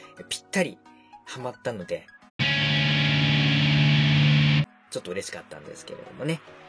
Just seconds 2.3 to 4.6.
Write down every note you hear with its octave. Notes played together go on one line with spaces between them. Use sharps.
D2 C#4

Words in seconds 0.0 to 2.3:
ぴったりハマったので、